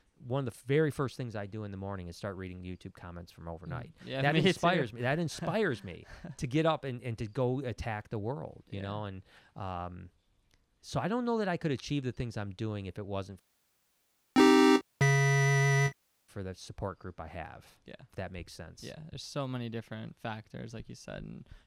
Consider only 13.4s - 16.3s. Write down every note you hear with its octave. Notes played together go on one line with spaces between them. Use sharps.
C4 D#4 G4
C#3 B6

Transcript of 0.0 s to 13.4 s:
one of the very first things I do in the morning is start reading YouTube comments from overnight. Mm, yeah, that me inspires too. me. That inspires me to get up and, and to go attack the world, you yeah. know, and um, so I don't know that I could achieve the things I'm doing if it wasn't